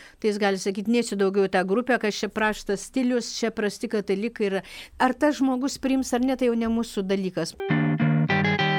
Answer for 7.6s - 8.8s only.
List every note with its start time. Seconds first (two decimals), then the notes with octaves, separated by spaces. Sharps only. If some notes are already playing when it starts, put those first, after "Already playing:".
Already playing: G4
7.70 D#3 A#3 D4
8.00 D#3 A#3 D4
8.29 G2 D#3 G3 G4
8.44 G#4
8.59 D#3 G3 G4